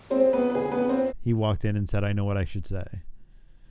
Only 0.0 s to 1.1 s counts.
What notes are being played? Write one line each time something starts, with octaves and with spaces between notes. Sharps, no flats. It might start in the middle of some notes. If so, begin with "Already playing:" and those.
G#3 C4 C5
F2 B3 B4
B4
D3 G#4
B3 B4
F2
C4 C5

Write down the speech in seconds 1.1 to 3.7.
He walked in and said, "I know what I should say,"